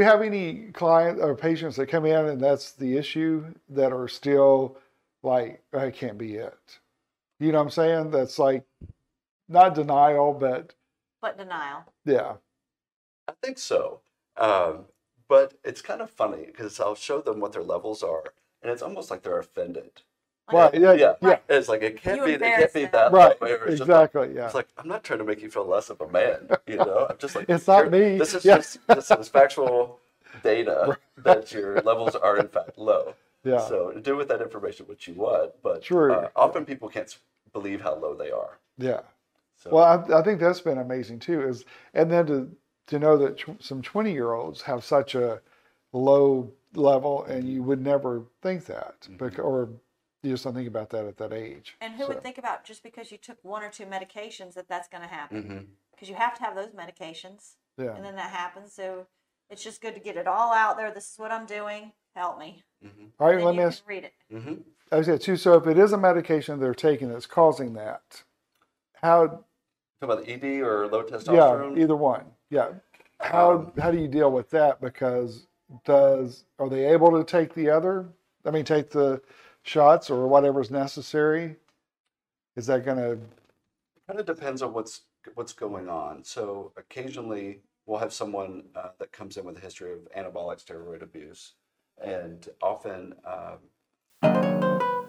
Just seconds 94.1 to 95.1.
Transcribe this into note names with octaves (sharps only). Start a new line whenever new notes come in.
D#2 C#3 F#3 A#3 D4 D#5
C5
C#5
C5
B4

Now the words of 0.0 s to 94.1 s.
have any clients or patients that come in and that's the issue that are still like, I can't be it? You know what I'm saying? That's like not denial, but But denial. yeah, I think so. Um, but it's kind of funny because I'll show them what their levels are, and it's almost like they're offended. right, yeah, yeah, Yeah, it's like it can't You be. It can't embarrass be them. that right, way. it's like- exactly, yeah. It's like I'm not trying to make you feel less of a man. You know, I'm just like It's not here- me. This is Yeah. just this is factual data that your levels are in fact low. Yeah. So do with that information what you want, but True. uh, often people can't believe how low they are. yeah. So Well, I, I think that's been amazing too. Is and then to to know that tw- some 20 year olds have such a low level, and you would never think that, Mm-hmm. bec- or you just don't think about that at that age. And who So, would think about just because you took one or two medications that that's going to happen? Mhm. Because you have to have those medications, Yeah. and then that happens. So it's just good to get it all out there. This is what I'm doing. Help me. All right, let me can ask. read it. mhm. I said too. So if it is a medication they're taking that's causing that, how? Talk about the ED or low testosterone? Yeah, either one. Yeah. How Um, how do you deal with that? Because does are they able to take the other? I mean, take the shots or whatever's necessary. Is that going to? kind of depends on what's what's going on. So occasionally we'll have someone uh, that comes in with a history of anabolic steroid abuse, and often, um,